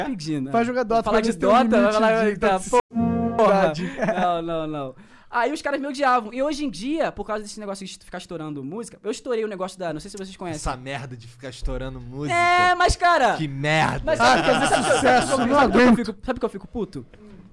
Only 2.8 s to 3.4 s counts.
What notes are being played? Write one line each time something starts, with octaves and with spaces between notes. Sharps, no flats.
F2 C3 A#3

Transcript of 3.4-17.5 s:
toxicidade. Não, não, não. Aí os caras me odiavam. E hoje em dia, por causa desse negócio de ficar estourando música, eu estourei o negócio da. Não sei se vocês conhecem. Essa merda de ficar estourando música. É, mas cara. Que merda. Mas Ah, sabe, fico- Sabe que eu fico puto?